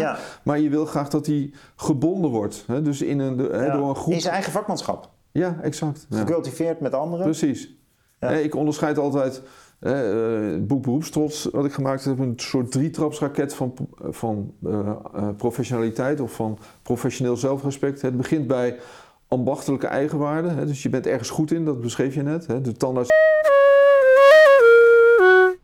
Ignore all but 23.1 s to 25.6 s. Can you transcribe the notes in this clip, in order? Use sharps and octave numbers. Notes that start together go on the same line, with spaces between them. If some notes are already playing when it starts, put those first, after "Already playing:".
Already playing: D#5
D#5
C#5
C5
C#5
D#5
C#5
A#4
F#4